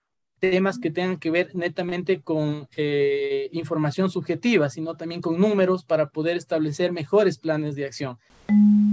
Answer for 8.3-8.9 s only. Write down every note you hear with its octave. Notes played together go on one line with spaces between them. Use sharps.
G#3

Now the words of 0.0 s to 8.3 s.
temas que tengan que ver netamente con eh, información subjetiva, sino también con números para poder establecer mejores planes de acción.